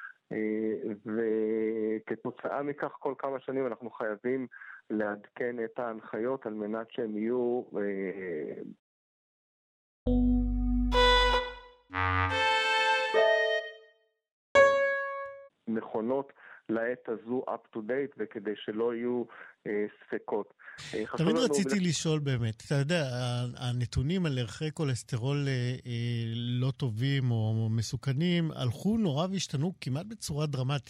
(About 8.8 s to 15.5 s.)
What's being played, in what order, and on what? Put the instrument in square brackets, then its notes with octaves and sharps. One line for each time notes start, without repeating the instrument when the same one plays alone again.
[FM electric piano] G1 B3
[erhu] B4
[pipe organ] F#2
[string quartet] A4 A5 [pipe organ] C5
[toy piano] A4 C#5 E5 [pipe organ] D#5
[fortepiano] C#5